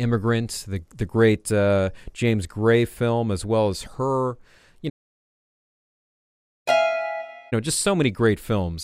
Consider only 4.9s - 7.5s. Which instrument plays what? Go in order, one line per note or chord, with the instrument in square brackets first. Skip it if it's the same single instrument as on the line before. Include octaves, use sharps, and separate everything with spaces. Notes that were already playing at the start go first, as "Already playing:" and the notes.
[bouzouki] E5 F5 G#5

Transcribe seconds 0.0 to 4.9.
Immigrant, the, the great uh, James Gray film, as well as Her. You